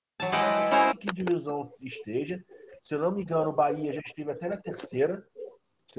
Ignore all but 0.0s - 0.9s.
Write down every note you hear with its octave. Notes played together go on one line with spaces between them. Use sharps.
F#3 A5
G#3 E4 B4 D#5 F#5 G5
C#4 E4 F#4 G#4 A#4 C5